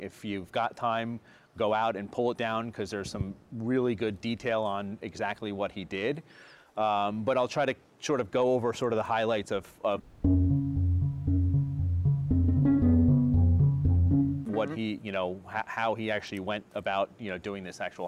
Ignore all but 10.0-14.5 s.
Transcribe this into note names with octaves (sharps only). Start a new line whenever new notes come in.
F2 C#4
C#3
F2
C#3
F2 C#4
C#3
F2
C#3
F2 C4
C4
C#3
C#4
F2 B3
C#3
F2
C#3
F2 C4
C#3 C#4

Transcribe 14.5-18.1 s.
mm-hmm. what he, you know, h- how he actually went about, you know, doing this actual